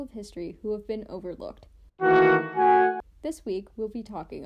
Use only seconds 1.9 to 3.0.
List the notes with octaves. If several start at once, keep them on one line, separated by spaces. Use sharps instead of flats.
D#3 E3 A3 A#3 F#4
A3 F#4 F#5 G#5